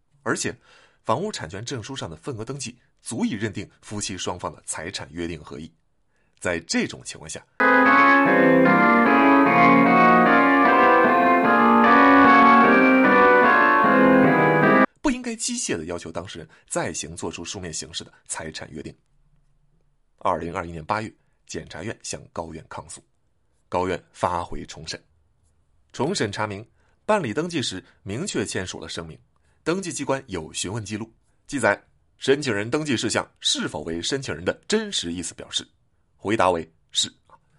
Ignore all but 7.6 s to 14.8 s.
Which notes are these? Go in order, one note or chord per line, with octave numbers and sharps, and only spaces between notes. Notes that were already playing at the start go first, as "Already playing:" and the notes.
Already playing: A3 C4 G#4 B4
C#4 F4 A4 C#5
E3 G3 C4
A#3 D4 F4
A3 C#4 E4 G#4
C#3 F3 A#3 C#4 F4
F3 A#3 D#4 F#4
C#4 F4 A#4 D5
B3 E4 G4 C5
A3 C4 F4
A#3 D4 F4 G#4
C#4 F#4 B4 D5
A#3 C#4 F#4 A4 C#5
G3 C4 D#4 G4 A#4
B3 D4 F#4 B4 D5
A3 D4 F4 A4 C#5
E3 G#3 C4 F4
D#3 G3 B3 E4 G#4
G#3 C4 E4 G4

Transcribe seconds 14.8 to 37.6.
不应该机械的要求当事人再行做出书面形式的财产约定。二零二一年八月，检察院向高院抗诉，高院发回重审。重审查明，办理登记时明确签署了声明，登记机关有询问记录，记载申请人登记事项是否为申请人的真实意思表示，回答为是。